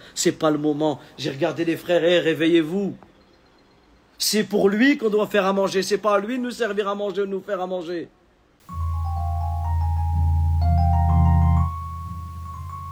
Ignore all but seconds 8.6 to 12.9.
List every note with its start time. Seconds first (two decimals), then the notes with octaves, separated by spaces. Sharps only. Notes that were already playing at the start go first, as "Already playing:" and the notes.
8.69 E2 C#3 F3 C#6
8.80 C6
8.94 G#5
9.05 G5
9.16 E2 C#3 F3 F5
9.41 G#5
9.65 E2 C#3 F3 A#5
9.81 G#5
9.97 G#5
10.13 E2 C#3 F3
10.61 E2 C3 E3 F5
10.78 G5
10.93 A#5
11.09 E2 C3 E3 C6
11.25 A#5
11.42 C6
11.57 G2 F3 C#6
12.06 G2 F3
12.45 C#6
12.54 F2 C#3 F3 C6
12.70 C#6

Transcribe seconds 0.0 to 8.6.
C'est pas le moment. J'ai regardé les frères, et réveillez-vous. C'est pour lui qu'on doit faire à manger. C'est pas à lui de nous servir à manger de nous faire à manger.